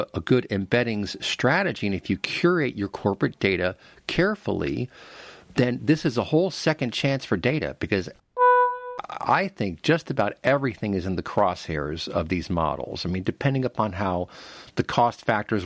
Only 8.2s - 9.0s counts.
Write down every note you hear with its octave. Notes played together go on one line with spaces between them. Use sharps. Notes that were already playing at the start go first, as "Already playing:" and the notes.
B4